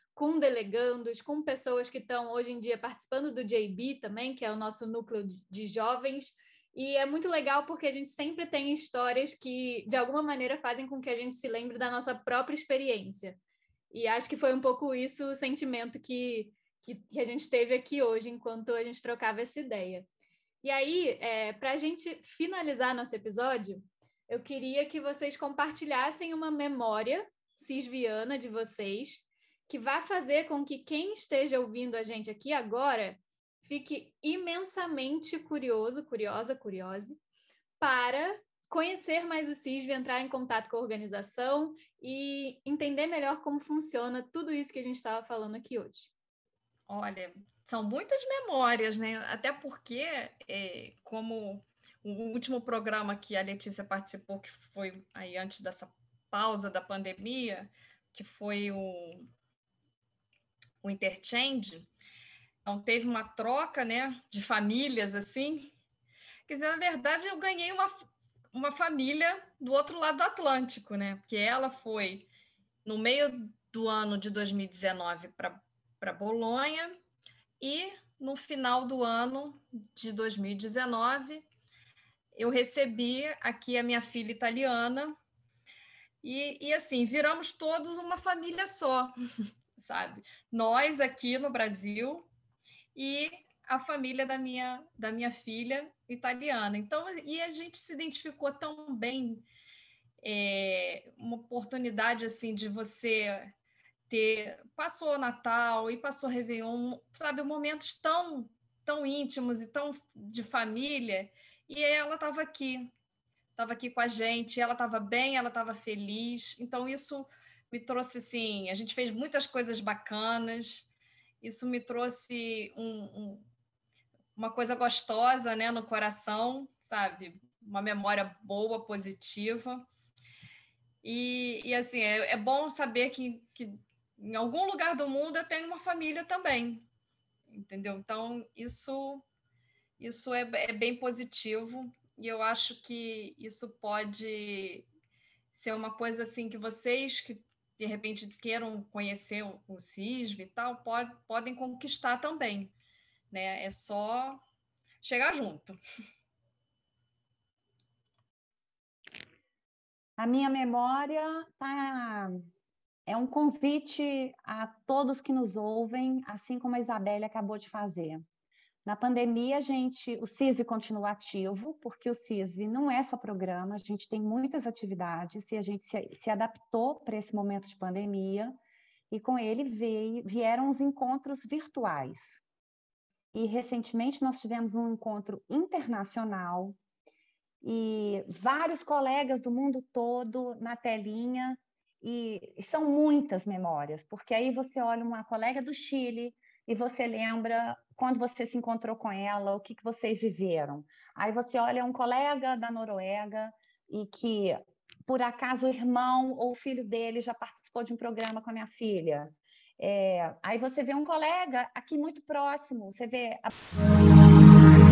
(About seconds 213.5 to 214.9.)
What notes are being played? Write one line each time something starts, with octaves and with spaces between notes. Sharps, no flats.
F2 D#3 G#3 D#4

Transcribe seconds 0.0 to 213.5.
com delegandos, com pessoas que estão hoje em dia participando do JB também, que é o nosso núcleo de jovens. E é muito legal porque a gente sempre tem histórias que, de alguma maneira, fazem com que a gente se lembre da nossa própria experiência. E acho que foi um pouco isso o sentimento que, que, que a gente teve aqui hoje, enquanto a gente trocava essa ideia. E aí, é, para a gente finalizar nosso episódio, eu queria que vocês compartilhassem uma memória cisviana de vocês que vai fazer com que quem esteja ouvindo a gente aqui agora fique imensamente curioso, curiosa, curiose, para conhecer mais o CISV, entrar em contato com a organização e entender melhor como funciona tudo isso que a gente estava falando aqui hoje. Olha, são muitas memórias, né? Até porque, é, como o último programa que a Letícia participou, que foi aí antes dessa pausa da pandemia, que foi o o interchange, então teve uma troca, né, de famílias assim. Quer dizer, na verdade, eu ganhei uma, uma família do outro lado do Atlântico, né? Porque ela foi no meio do ano de 2019 para Bolonha e no final do ano de 2019 eu recebi aqui a minha filha italiana e, e assim viramos todos uma família só. sabe? Nós aqui no Brasil e a família da minha, da minha filha italiana. Então, e a gente se identificou tão bem, é, uma oportunidade assim de você ter passou Natal e passou Réveillon, sabe, momentos tão tão íntimos e tão de família, e ela estava aqui, estava aqui com a gente, ela estava bem, ela estava feliz, então isso me trouxe assim, a gente fez muitas coisas bacanas, isso me trouxe um, um, uma coisa gostosa né, no coração, sabe? Uma memória boa, positiva. E, e assim, é, é bom saber que, que em algum lugar do mundo eu tenho uma família também, entendeu? Então, isso, isso é, é bem positivo e eu acho que isso pode ser uma coisa assim que vocês que de repente queiram conhecer o CISV e tal, pode, podem conquistar também. Né? É só chegar junto. A minha memória tá, é um convite a todos que nos ouvem, assim como a Isabelle acabou de fazer. Na pandemia, a gente, o CISV continua ativo, porque o CISV não é só programa, a gente tem muitas atividades e a gente se, se adaptou para esse momento de pandemia, e com ele veio, vieram os encontros virtuais. E recentemente nós tivemos um encontro internacional e vários colegas do mundo todo na telinha, e são muitas memórias, porque aí você olha uma colega do Chile, e você lembra quando você se encontrou com ela, o que, que vocês viveram. Aí você olha um colega da Noruega e que, por acaso, o irmão ou o filho dele já participou de um programa com a minha filha. É, aí você vê um colega aqui muito próximo, você vê a